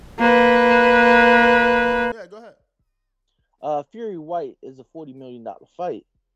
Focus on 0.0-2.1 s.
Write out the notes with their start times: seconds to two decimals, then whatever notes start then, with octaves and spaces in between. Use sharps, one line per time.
0.19 A#3 B4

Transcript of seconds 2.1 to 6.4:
Yeah, go ahead. Uh, Fury Whyte is a forty million dollar fight.